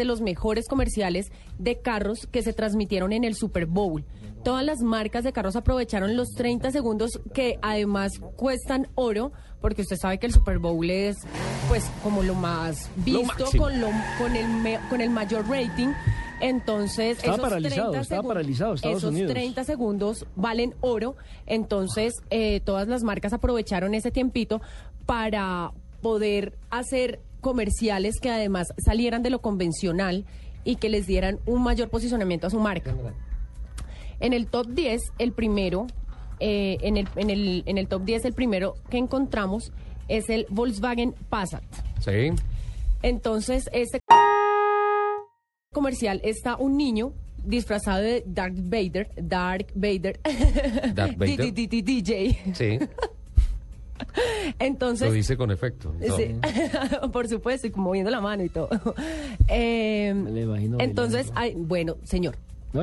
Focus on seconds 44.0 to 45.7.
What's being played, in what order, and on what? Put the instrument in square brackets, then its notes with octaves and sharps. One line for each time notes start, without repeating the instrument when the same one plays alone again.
[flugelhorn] G#4 [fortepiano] A#5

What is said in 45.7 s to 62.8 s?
comercial está un niño disfrazado de Darth Vader, Darth Vader, Darth Vader. D- D- D- DJ. Sí, Entonces, lo dice con efecto. Sí, por supuesto, y moviendo la mano y todo. Eh, Me la imagino entonces, bueno, señor. No,